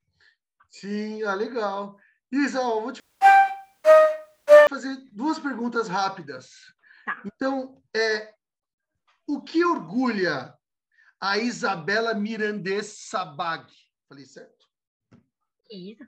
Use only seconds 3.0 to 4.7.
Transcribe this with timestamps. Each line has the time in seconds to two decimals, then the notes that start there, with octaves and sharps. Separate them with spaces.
3.23 G5
3.86 D#5
4.49 D5